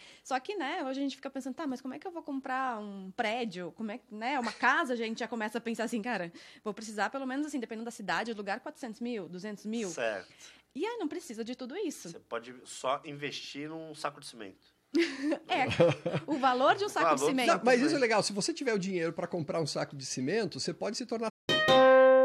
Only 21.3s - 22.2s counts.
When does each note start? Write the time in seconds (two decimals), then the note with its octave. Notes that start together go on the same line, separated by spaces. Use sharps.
21.49 D#5
21.68 C4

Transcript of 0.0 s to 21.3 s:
Só que, né, hoje a gente fica pensando, tá, mas como é que eu vou comprar um prédio? Como é que, né, uma casa? A gente já começa a pensar assim, cara, vou precisar pelo menos, assim, dependendo da cidade, lugar 400 mil, 200 mil. Certo. E aí não precisa de tudo isso. Você pode só investir num saco de cimento. é, o valor de um saco de cimento. Não, mas isso é legal. Se você tiver o dinheiro para comprar um saco de cimento, você pode se tornar